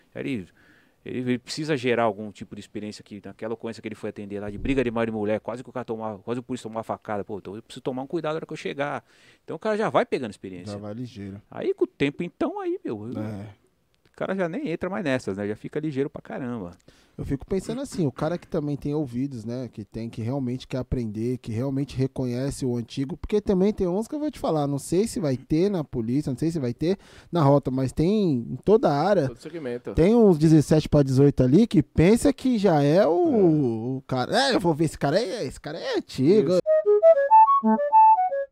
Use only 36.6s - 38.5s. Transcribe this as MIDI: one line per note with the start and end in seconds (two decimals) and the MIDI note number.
36.66 36.79 75
36.85 36.97 68
37.02 37.11 76
37.15 37.27 73
37.30 37.43 81
37.46 37.58 85
37.63 37.74 57
37.77 37.88 74
37.92 38.15 81
38.16 38.27 78
38.30 38.42 73